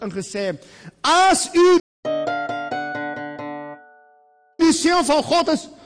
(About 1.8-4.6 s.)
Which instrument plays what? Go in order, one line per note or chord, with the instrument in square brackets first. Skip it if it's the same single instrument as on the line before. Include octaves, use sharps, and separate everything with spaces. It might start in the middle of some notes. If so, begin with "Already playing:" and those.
[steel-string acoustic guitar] D3 D#5
D3 F5
D3 F5
D3 F#5
D3
D3
D3